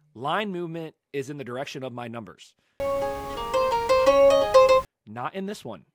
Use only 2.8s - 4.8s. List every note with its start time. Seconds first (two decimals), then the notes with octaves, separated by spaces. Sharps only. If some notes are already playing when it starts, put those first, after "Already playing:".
Already playing: C#4 C#5
3.02 G#4
3.37 A#3
3.54 C5
3.71 A#3 A#4
3.89 C5
4.06 C#4 C#5
4.30 D#5
4.41 G#4
4.54 C5
4.69 C5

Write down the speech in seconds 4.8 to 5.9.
Not in this one.